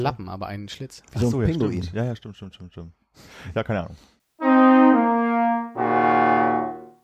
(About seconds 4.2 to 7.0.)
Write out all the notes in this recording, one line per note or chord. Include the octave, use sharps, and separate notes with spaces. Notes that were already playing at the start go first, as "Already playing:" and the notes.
C4 D#4
A#3
D#2 A#2 C#3 F#4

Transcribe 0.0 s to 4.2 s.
Lappen, aber einen Schlitz. Wie so ein ja, Pinguin. Stimmt. Ja, ja, stimmt, stimmt, stimmt, stimmt. Ja, keine Ahnung.